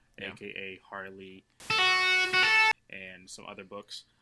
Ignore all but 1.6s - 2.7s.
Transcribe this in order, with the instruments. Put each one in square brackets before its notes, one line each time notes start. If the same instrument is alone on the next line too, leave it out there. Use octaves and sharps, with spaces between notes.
[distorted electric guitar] A4
F#4
F#4
A4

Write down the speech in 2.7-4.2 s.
and some other books.